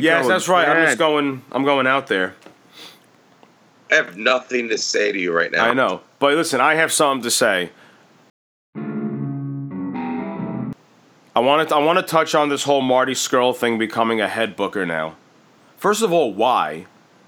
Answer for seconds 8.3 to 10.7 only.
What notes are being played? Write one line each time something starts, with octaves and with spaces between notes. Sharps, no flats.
D3 D#3 G#3 A3 F4
C#3
G2 F#3 C#4
B3 E4 G#4 G5 G#5 A#5
G3 E4
E2 C3 D#3 F#3 A3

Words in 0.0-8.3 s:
yes, that's right. I'm just going. I'm going out there. I have nothing to say to you right now I know, but listen, I have something to say.